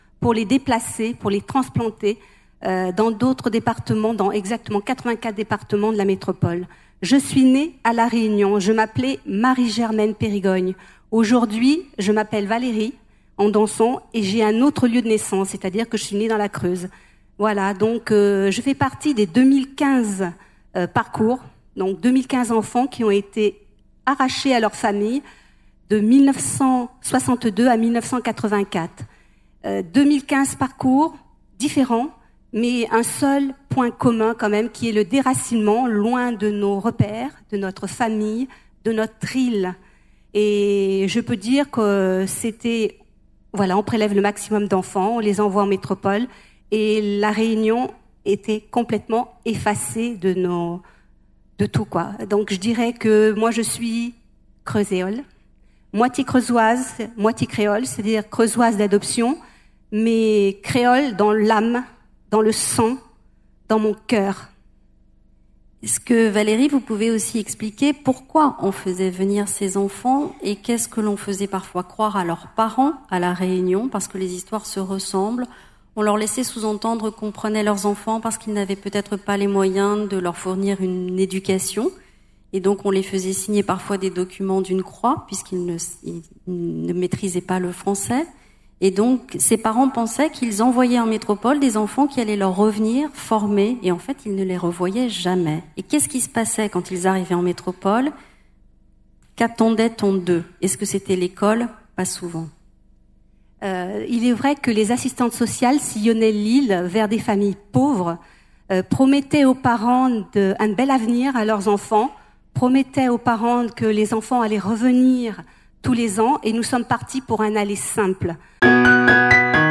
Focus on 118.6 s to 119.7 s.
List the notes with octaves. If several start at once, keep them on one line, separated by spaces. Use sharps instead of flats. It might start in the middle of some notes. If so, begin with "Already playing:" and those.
B2 B3 G#6
F#6
B2 B3 G#6
B6
D#3 G#6